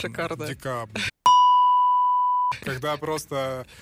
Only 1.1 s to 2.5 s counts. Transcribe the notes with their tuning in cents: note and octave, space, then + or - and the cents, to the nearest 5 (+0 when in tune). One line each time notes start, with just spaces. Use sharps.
B5 +10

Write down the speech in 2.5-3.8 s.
Когда просто